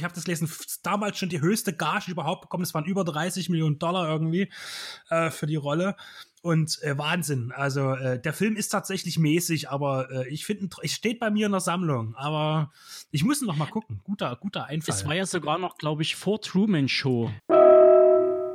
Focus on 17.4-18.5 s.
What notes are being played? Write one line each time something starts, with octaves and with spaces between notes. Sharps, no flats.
E4 F#4 D#5 E5 E6